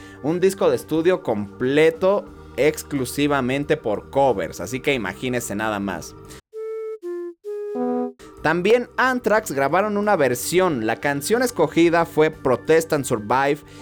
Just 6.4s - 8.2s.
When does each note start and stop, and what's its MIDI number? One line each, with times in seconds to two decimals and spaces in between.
6.53 6.94 69
7.02 7.28 65
7.45 8.07 68
7.75 8.04 59